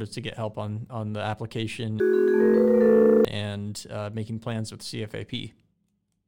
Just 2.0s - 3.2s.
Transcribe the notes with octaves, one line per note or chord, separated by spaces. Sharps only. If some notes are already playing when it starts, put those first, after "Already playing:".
Already playing: A3 E4 F#4 G#4
C4 G#4
G#4
A3
A#4
F#4 B4
A#4
A3
A4
D4